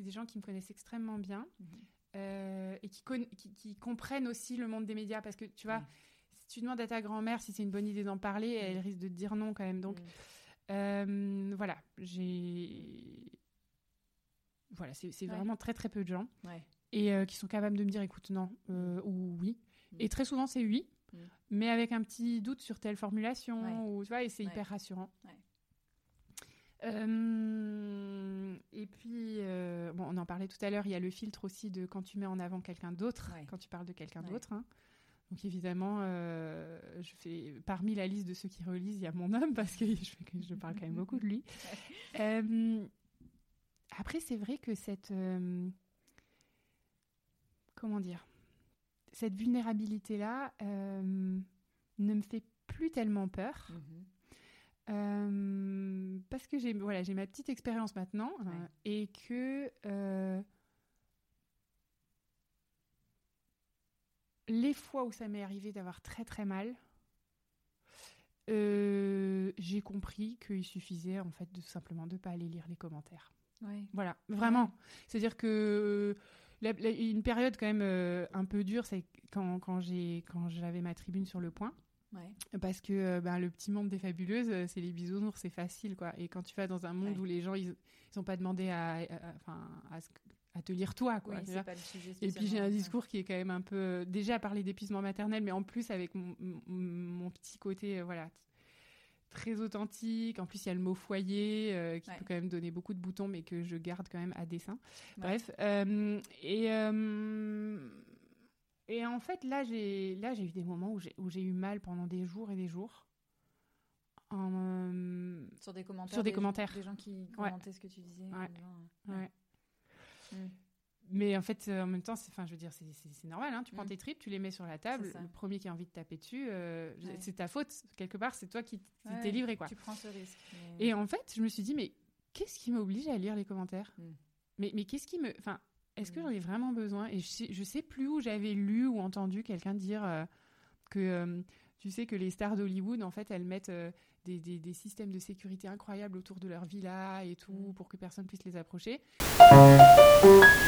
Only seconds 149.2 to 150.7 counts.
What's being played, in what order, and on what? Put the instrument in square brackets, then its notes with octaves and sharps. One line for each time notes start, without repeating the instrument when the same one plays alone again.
[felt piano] F5
C#3
F5
D5
G3
G#6